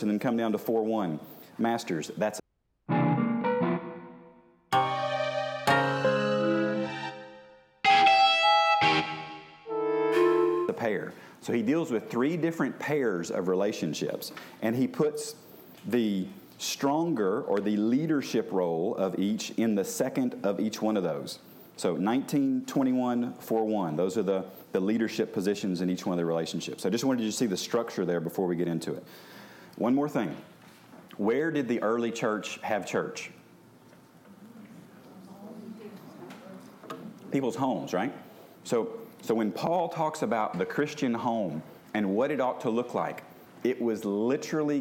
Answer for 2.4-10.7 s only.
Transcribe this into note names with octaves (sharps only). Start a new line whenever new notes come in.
C2 C#3 E3 A#3 D4 G#4
G#3 A#3
B4 A#5
F3 B3 E4 F4
C3 D5 D#5 G5 C#6
C#3 A#4 C5 E6 F#6
G#3 C5
E4
G5 A5 A#5
E4 G#4 G5
E5
G#5
D#3 G4
D#3 E4 A4
F4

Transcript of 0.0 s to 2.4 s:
and then come down to 4 1. Masters, that's